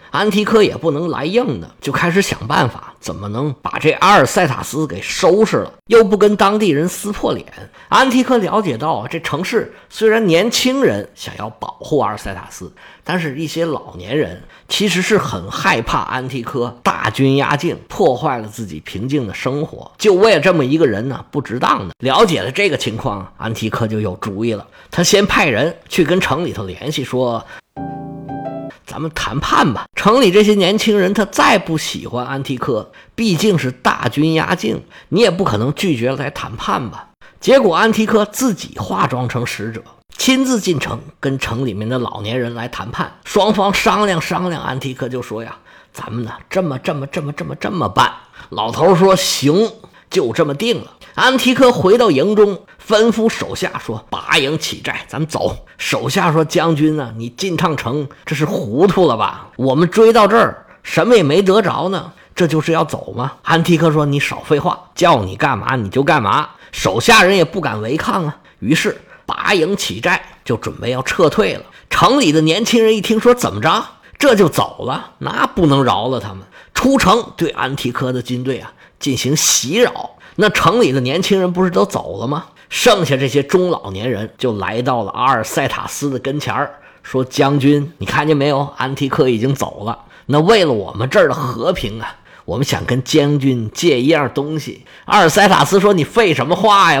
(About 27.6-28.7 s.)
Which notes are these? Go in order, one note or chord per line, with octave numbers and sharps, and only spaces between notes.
E2 C#3 G3 C#4 G5
E2 C#3 G3 C#4 G5
E5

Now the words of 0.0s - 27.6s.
安提柯也不能来硬的，就开始想办法，怎么能把这阿尔塞塔斯给收拾了，又不跟当地人撕破脸。安提柯了解到，这城市虽然年轻人想要保护阿尔塞塔斯，但是一些老年人其实是很害怕安提柯大军压境，破坏了自己平静的生活。就为了这么一个人呢，不值当的。了解了这个情况，安提柯就有主意了。他先派人去跟城里头联系，说。